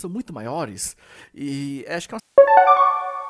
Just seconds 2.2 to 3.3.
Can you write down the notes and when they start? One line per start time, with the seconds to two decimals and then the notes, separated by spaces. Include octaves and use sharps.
2.38 C#5
2.47 A5
2.57 F#5
2.67 D6
2.77 C#6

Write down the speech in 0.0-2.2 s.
são muito maiores. E acho que é uma